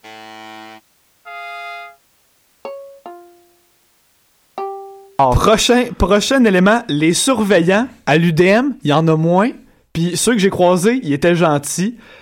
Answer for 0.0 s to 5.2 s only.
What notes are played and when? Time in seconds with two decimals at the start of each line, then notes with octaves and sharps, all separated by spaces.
0.03 A2
1.26 G#4 F5 D#6
2.65 C#5
3.06 F4
4.58 G4